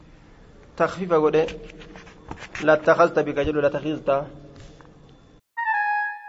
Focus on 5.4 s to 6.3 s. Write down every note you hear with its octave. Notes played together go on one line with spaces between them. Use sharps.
A#5
A5
G#5